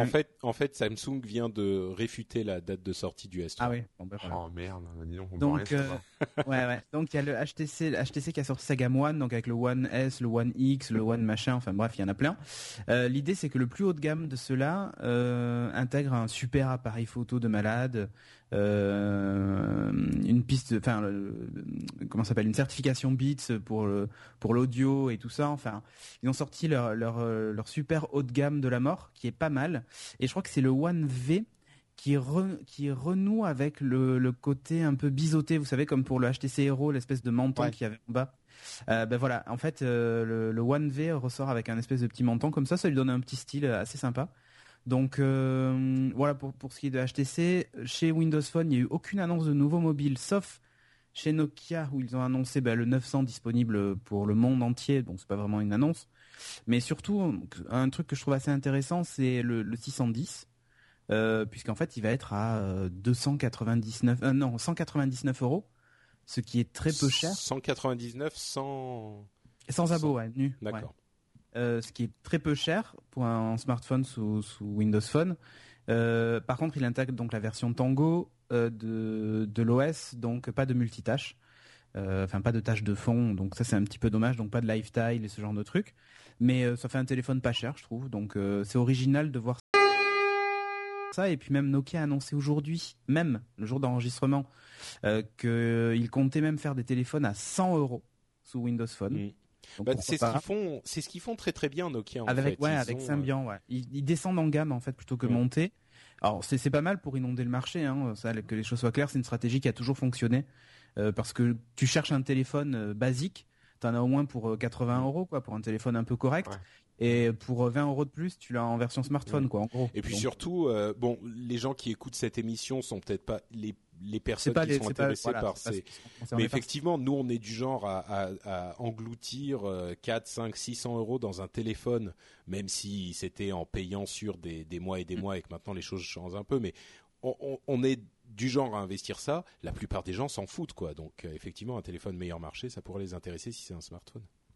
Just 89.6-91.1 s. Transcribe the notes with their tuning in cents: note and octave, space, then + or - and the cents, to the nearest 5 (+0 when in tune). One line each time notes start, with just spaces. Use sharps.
G4 +45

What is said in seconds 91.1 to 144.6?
ça. Et puis même Nokia a annoncé aujourd'hui, même le jour d'enregistrement, qu'il comptait même faire des téléphones à 100 euros sous Windows Phone. Bah, c'est ce qu'ils font, c'est ce qu'ils font très très bien Nokia. En avec fait. ouais, avec Symbian, ouais. Ils, descendent en gamme en fait plutôt que monter. Alors c'est pas mal pour inonder le marché, hein, ça, que les choses soient claires. C'est une stratégie qui a toujours fonctionné. Euh, parce que tu cherches un téléphone euh, basique, t'en as au moins pour 80 euh, euros quoi, pour un téléphone un peu correct. Et pour 20 euros de plus, tu l'as en version smartphone, quoi, en gros. Et puis surtout, bon, les gens qui écoutent cette émission sont peut-être pas les les personnes qui sont intéressées par ces. Mais effectivement, nous, on est du genre à, à, à engloutir 4, 5, 600 euros dans un téléphone, même si c'était en payant sur des, des mois et des mm. mois et que maintenant les choses changent un peu. Mais on, on, on est du genre à investir ça, la plupart des gens s'en foutent quoi. Donc euh, effectivement, un téléphone meilleur marché, ça pourrait les intéresser si c'est un smartphone.